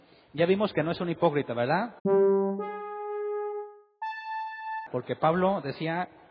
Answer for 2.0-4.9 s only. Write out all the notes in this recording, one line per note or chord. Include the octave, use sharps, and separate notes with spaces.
G3
G#4
A5